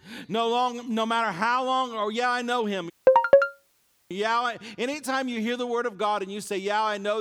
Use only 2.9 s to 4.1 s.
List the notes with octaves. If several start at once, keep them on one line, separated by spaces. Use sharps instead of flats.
C5
A#5
F6
C#5
F6